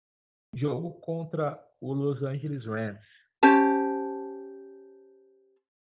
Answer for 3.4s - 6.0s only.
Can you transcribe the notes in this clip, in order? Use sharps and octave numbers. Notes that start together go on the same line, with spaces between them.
C#4 G4 C5 A5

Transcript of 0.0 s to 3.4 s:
Jogo contra o Los Angeles Rams.